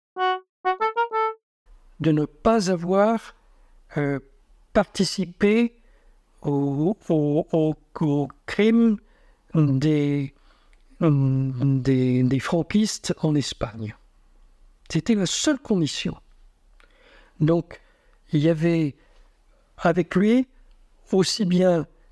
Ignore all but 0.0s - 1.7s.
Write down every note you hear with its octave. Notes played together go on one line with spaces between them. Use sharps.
F#4
F#4
A4
A#4
A4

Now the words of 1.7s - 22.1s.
de ne pas avoir euh, participé au, crime des, des franquistes en Espagne. C'était la seule condition. Donc, il y avait avec lui aussi bien